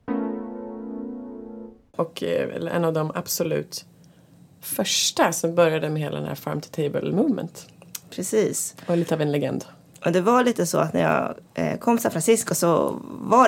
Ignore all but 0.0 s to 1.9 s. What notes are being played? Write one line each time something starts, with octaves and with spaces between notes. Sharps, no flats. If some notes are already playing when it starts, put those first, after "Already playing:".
A3 B3 C#4 F4 A#4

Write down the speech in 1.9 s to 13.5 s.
Och eh, en av de absolut första som började med hela den här farm to table movement. Precis. Och lite av en legend. Och det var lite så att när jag eh, kom till San Francisco så var